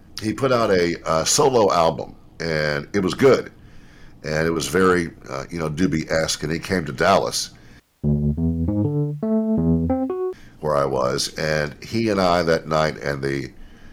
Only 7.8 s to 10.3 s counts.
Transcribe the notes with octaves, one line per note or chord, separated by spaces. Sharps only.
D2
E2
G#2
D3
A3
E2
C4
F#4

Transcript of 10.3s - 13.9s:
where I was, and he and I that night and the